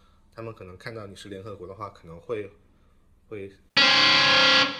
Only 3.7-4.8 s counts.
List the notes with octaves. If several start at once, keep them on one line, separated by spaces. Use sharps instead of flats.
C#4 C5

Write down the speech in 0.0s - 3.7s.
他们可能看到你是联合国的话，可能会会